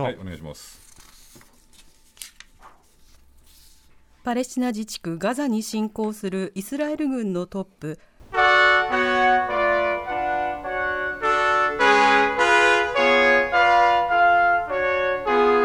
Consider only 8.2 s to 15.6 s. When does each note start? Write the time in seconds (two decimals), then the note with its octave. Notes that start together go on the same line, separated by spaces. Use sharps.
8.34 F#4 A4 D5 F#5
8.91 B3 F#4 C#5 F#5
9.48 A3 F4 B4 D5
10.07 D4 F4 B4 F#5
10.64 D4 F#4 C#5 F#5
11.22 D4 F#4 A4
11.79 G#3 C#4 G#4 B4
12.37 F4 G#4 B4
12.96 B3 F4 G#4 C#5
13.52 F4 B4 D5 F5
14.10 F4 A4 F5
14.68 D4 F#4 C#5
15.25 B3 F4 G#4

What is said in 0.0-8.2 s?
はい、お願いします。パレスチナ自治区ガザに侵攻するイスラエル軍のトップ、